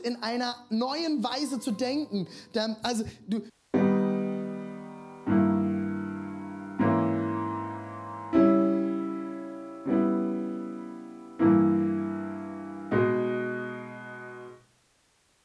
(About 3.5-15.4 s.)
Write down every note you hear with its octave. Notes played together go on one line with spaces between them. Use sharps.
D#3 G3 B3 D#4
G2 D#3 A#3 E4
G#2 E3 A#3 C#4 E4
C#3 G3 C#4 E4
C#3 G3 B3 E4
G2 E3 A#3 E4
B2 G#3 D#4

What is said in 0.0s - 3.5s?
in einer neuen Weise zu denken. Also, du,